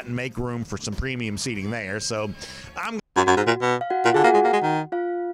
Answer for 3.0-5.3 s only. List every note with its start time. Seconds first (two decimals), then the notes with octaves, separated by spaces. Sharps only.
3.17 F#2 F#4
3.27 F#2
3.37 G#2
3.47 A#2
3.61 B2
3.81 F5
3.90 F#4 F#5
4.05 A#2 F4 F5
4.14 D3 G#4 G#5
4.24 A#3 F#4 F#5
4.34 G#3
4.44 A#3
4.53 G#3
4.63 D#3
4.92 F4 F5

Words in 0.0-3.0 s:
and make room for some premium seating there. So I'm